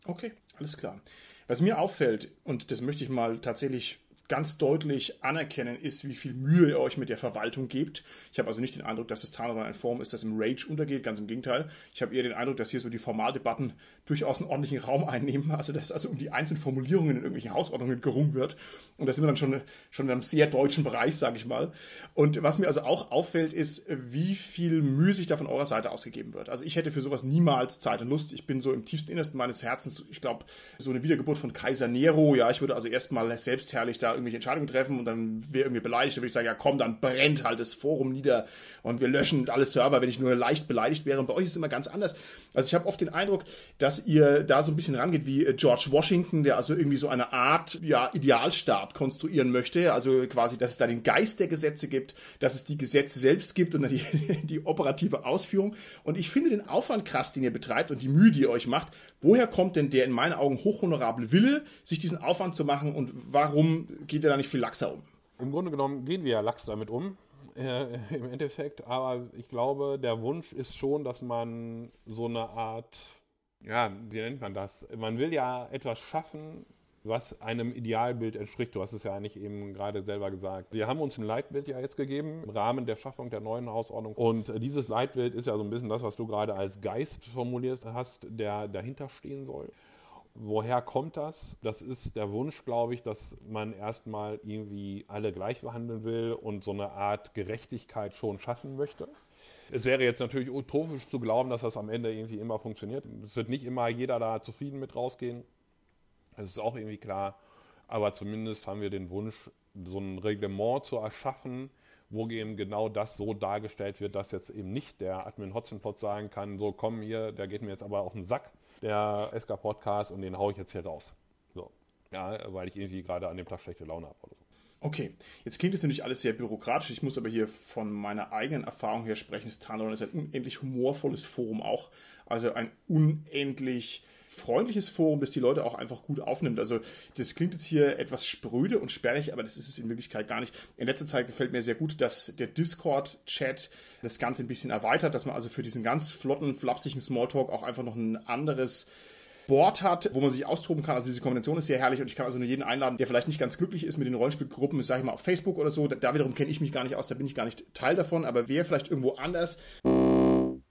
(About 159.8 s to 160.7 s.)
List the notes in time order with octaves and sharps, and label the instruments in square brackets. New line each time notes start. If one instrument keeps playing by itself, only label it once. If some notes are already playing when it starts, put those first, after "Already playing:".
[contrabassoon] C2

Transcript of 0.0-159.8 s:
Okay, alles klar. Was mir auffällt, und das möchte ich mal tatsächlich ganz deutlich anerkennen, ist, wie viel Mühe ihr euch mit der Verwaltung gebt. Ich habe also nicht den Eindruck, dass das Tarnraum ein Form ist, das im Rage untergeht, ganz im Gegenteil. Ich habe eher den Eindruck, dass hier so die Formaldebatten durchaus einen ordentlichen Raum einnehmen, also dass also um die einzelnen Formulierungen in irgendwelchen Hausordnungen gerungen wird. Und da sind wir dann schon, schon in einem sehr deutschen Bereich, sage ich mal. Und was mir also auch auffällt, ist, wie viel Mühe sich da von eurer Seite ausgegeben wird. Also ich hätte für sowas niemals Zeit und Lust. Ich bin so im tiefsten Innersten meines Herzens, ich glaube, so eine Wiedergeburt von Kaiser Nero. Ja, ich würde also erstmal selbstherrlich da irgendwelche Entscheidungen treffen und dann wäre irgendwie beleidigt, dann würde ich sagen, ja komm, dann brennt halt das Forum nieder und wir löschen alle Server, wenn ich nur leicht beleidigt wäre. Und bei euch ist es immer ganz anders. Also ich habe oft den Eindruck, dass ihr da so ein bisschen rangeht wie äh, George Washington, der also irgendwie so eine Art ja, Idealstaat konstruieren möchte. Also quasi, dass es da den Geist der Gesetze gibt, dass es die Gesetze selbst gibt und dann die, die operative Ausführung. Und ich finde den Aufwand krass, den ihr betreibt und die Mühe, die ihr euch macht. Woher kommt denn der in meinen Augen hochhonorable Wille, sich diesen Aufwand zu machen und warum geht er da nicht viel laxer um? Im Grunde genommen gehen wir ja lax damit um äh, im Endeffekt. Aber ich glaube, der Wunsch ist schon, dass man so eine Art, ja, wie nennt man das? Man will ja etwas schaffen, was einem Idealbild entspricht. Du hast es ja eigentlich eben gerade selber gesagt. Wir haben uns ein Leitbild ja jetzt gegeben im Rahmen der Schaffung der neuen Hausordnung. Und dieses Leitbild ist ja so ein bisschen das, was du gerade als Geist formuliert hast, der dahinter stehen soll. Woher kommt das? Das ist der Wunsch, glaube ich, dass man erstmal irgendwie alle gleich behandeln will und so eine Art Gerechtigkeit schon schaffen möchte. Es wäre jetzt natürlich utopisch zu glauben, dass das am Ende irgendwie immer funktioniert. Es wird nicht immer jeder da zufrieden mit rausgehen. Das ist auch irgendwie klar. Aber zumindest haben wir den Wunsch, so ein Reglement zu erschaffen, wo eben genau das so dargestellt wird, dass jetzt eben nicht der Admin Hotzenplot sagen kann, so komm hier, der geht mir jetzt aber auf den Sack, der SK-Podcast und den haue ich jetzt hier raus. So. Ja, weil ich irgendwie gerade an dem Tag schlechte Laune habe oder so. Okay, jetzt klingt es natürlich alles sehr bürokratisch. Ich muss aber hier von meiner eigenen Erfahrung her sprechen. Das Tarnron ist ein unendlich humorvolles Forum auch. Also ein unendlich freundliches Forum, das die Leute auch einfach gut aufnimmt. Also das klingt jetzt hier etwas spröde und sperrig, aber das ist es in Wirklichkeit gar nicht. In letzter Zeit gefällt mir sehr gut, dass der Discord-Chat das Ganze ein bisschen erweitert, dass man also für diesen ganz flotten, flapsigen Smalltalk auch einfach noch ein anderes Board hat, wo man sich austoben kann. Also diese Kombination ist sehr herrlich und ich kann also nur jeden einladen, der vielleicht nicht ganz glücklich ist mit den Rollenspielgruppen, sage ich mal auf Facebook oder so. Da wiederum kenne ich mich gar nicht aus, da bin ich gar nicht Teil davon, aber wer vielleicht irgendwo anders